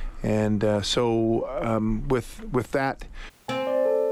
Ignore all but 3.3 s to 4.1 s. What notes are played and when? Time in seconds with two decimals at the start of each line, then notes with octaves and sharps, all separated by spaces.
3.48 C4 G#5
3.67 D5
3.85 A4